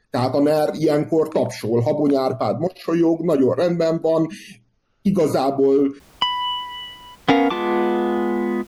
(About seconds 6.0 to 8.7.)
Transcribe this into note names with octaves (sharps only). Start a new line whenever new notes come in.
B5
B3 C#4 A#4 F5
G#3 B3 F4 A5 D6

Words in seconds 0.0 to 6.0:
Tehát a NER ilyenkor tapsol, Habony Árpád mosolyog, nagyon rendben van, igazából